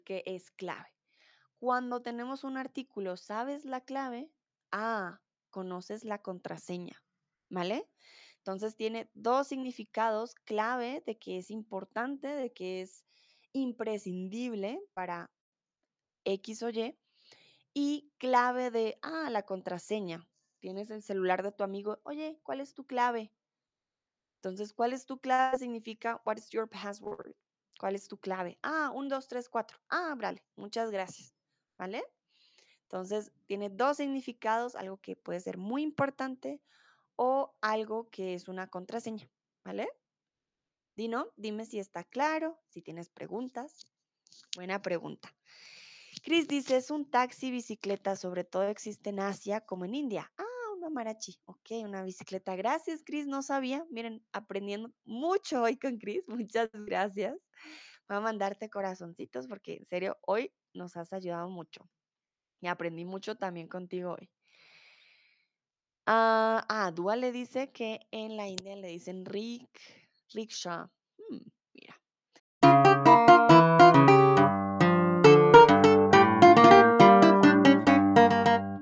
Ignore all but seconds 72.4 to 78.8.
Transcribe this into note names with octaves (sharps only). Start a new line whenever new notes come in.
C#3 F4
G4
A#3 E4
F4
E3 E4
F4
C#3
G4
G2
F3
D3 A4
A#4
G2
A4
A2 G4
F4
A#3
F4
G4
G3 F4
E4
A2 D4
C#4
G2 C#4
A#3
A#3
A#3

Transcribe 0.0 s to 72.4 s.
que es clave. Cuando tenemos un artículo, ¿sabes la clave? Ah, conoces la contraseña, ¿vale? Entonces tiene dos significados clave de que es importante, de que es imprescindible para X o Y, y clave de, ah, la contraseña. Tienes el celular de tu amigo, oye, ¿cuál es tu clave? Entonces, ¿cuál es tu clave? Significa, what is your password? ¿Cuál es tu clave? Ah, un, dos, tres, cuatro. Ah, vale, muchas gracias. ¿Vale? Entonces, tiene dos significados, algo que puede ser muy importante o algo que es una contraseña. ¿Vale? Dino, dime si está claro, si tienes preguntas. Buena pregunta. Chris dice, es un taxi bicicleta, sobre todo existe en Asia como en India. Ah, una marachi. Ok, una bicicleta. Gracias, Chris, no sabía. Miren, aprendiendo mucho hoy con Chris. Muchas gracias. Voy a mandarte corazoncitos porque en serio, hoy nos has ayudado mucho. Y aprendí mucho también contigo hoy. Ah, ah, le dice que en la India le dicen Rik, rickshaw. Hmm, mira,